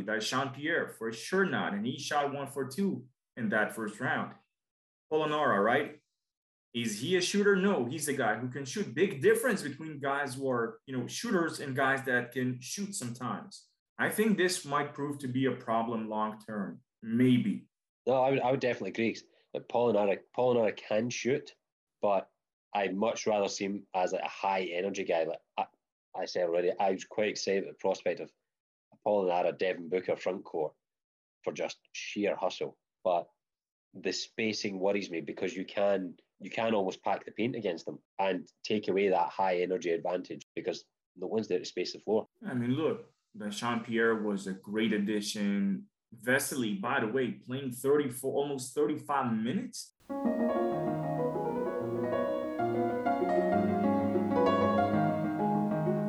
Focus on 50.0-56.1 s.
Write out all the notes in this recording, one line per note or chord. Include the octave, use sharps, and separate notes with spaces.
C#4
A#3 D#5
A#3 D#5
C#5
F4
D#3 D#5
D#3 F5
C#4 D#5
B3 B4
F#3 G#4
A#4
B3
B4
F#3 C#5
A#2
B3
D#5
B3 C#5
D#4
D#4
A#2 F5
B3
B3
C#4 F5
F#3
D#5
F#3
G#2 F5
G#2
C#4
G#2
F#3
C#4
B4
G#2 C#5
G#2 C#5
G#2 F5
D#3
D#3
D#3
G#3 G#4
D#3
D#3
G#3 F#4